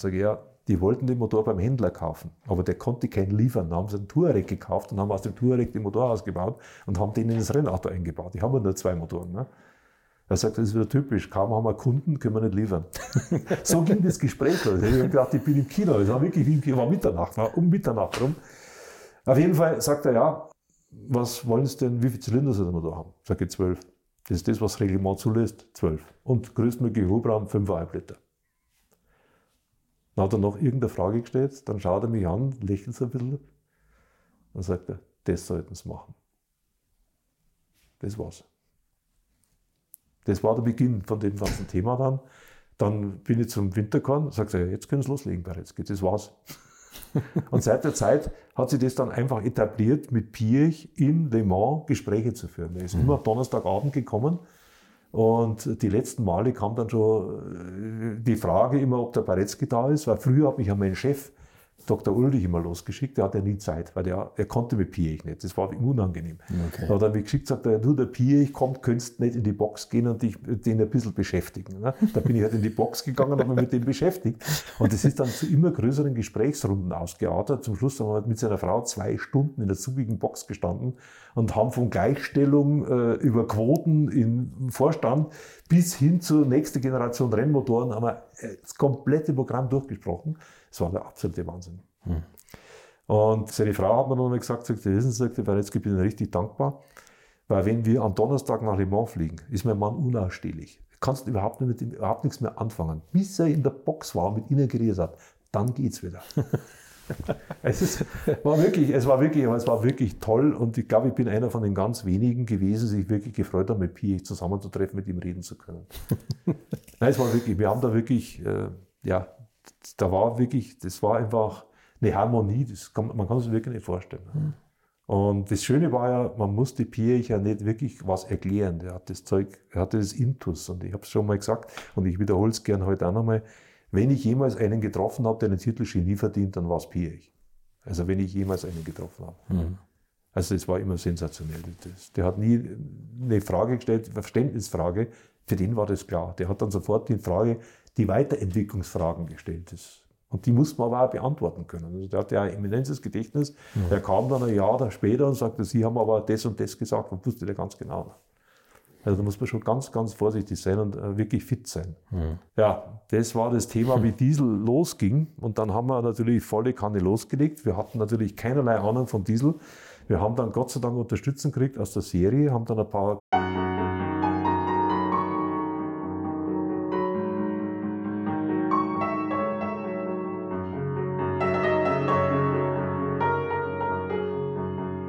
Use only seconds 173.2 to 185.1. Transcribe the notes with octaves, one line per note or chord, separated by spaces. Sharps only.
F#2 F#5
F#2
F#2
D#3
F#2 G#5
F#2 A#5
F#3 A#5
F#3 B5
D#3 C#6
D#3
F#3
D#3
F#2
D#3
F#3
F#3
F#3 B5
G#2
G#2
G#2
G#2
G#2
D#3
F#3
G#2 C#6
D#3
E5
G#2
C#5
G#2
G#2 E5
F#3
F#3
G#2
F#2
C#3
F#3
F#2
F#3 E5
E5
F#3 D#5
C#3 E5
F#2 C#5
C#3
F#3
F#2
C#3
F#2 A#4
C#3
A#4
F#2
A#4
F#2
F#3 G#4
C#3
F#2
F#2